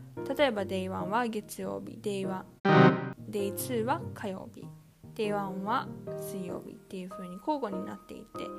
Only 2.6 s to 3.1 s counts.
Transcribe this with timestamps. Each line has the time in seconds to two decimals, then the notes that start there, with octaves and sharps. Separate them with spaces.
2.65 G3
2.69 D#3
2.72 F#3
2.76 C3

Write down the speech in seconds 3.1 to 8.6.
Day2 は火曜日 Day1 は水曜日っていう風に交互になっていて